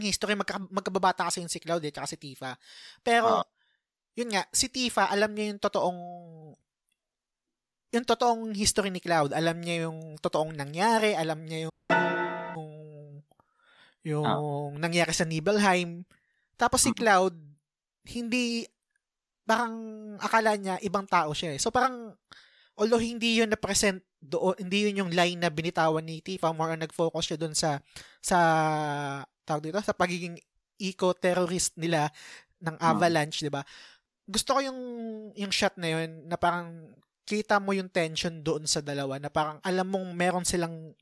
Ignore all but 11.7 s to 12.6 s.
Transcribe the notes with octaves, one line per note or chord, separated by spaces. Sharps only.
F3 E5 A5 A#5 F#6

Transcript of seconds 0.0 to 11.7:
history magka, magkababata kasi yung si Cloud eh tsaka si Tifa pero Ah. yun nga si Tifa alam niya yung totoong yung totoong history ni Cloud alam niya yung totoong nangyari alam niya